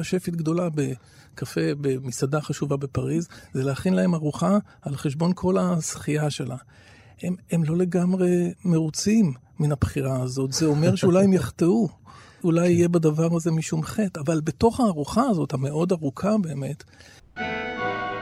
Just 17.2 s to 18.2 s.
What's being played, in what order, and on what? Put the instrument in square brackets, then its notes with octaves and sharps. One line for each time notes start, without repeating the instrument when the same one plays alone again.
[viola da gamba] F2 A3 B3 [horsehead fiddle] F#5
[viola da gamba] A2 G3 D#4 [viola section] G4 B4 F5 [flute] C#6